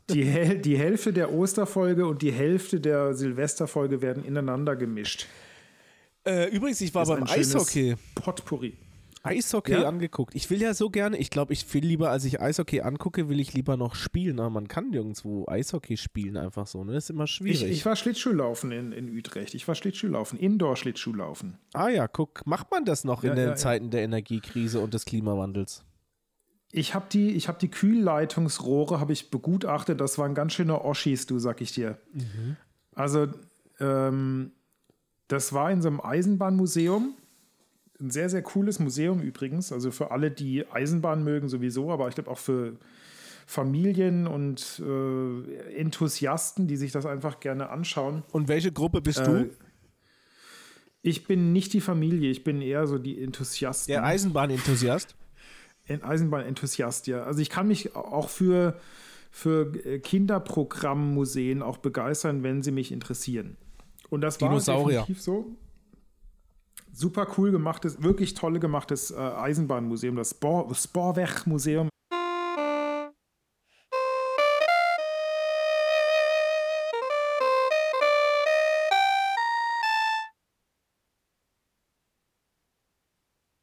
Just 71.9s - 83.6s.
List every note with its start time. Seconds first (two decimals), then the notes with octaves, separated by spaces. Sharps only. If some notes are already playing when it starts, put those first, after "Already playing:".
72.12 F4
72.57 D4
73.93 C5
74.38 D5
74.61 D#5
74.68 F5
74.98 D#5
76.93 A#4
77.02 C5
77.10 D5
77.40 C5
77.71 D#5
77.93 C5
78.01 D5
78.46 D#5
78.91 G5
79.37 A#5
79.83 A5